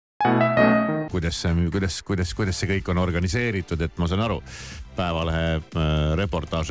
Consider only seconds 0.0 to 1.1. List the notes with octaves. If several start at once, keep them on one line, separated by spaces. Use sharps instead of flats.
G#5
B2 A3 E4 F#5
E5
B1 B2 A3 C#4 D#5
D#3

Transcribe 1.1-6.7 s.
kuidas see, kuidas, kuidas, kuidas see kõik on organiseeritud, et ma saan aru. päevalehe äh, reportaaž